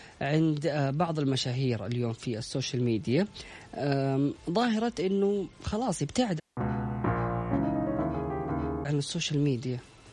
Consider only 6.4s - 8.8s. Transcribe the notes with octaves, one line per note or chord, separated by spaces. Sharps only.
C#2 B2
A#1 A#2
C#2 C#3 E3 C#4
D#4
D#4
C#4
D#2 C#3 E3 E4
G#4
G4
D#2 C#3 E3 G4
G#4